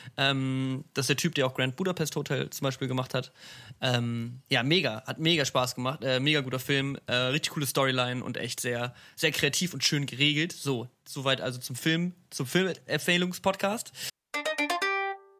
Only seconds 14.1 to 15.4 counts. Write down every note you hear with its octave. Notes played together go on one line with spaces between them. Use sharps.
D4
D#4
D4
F4
G4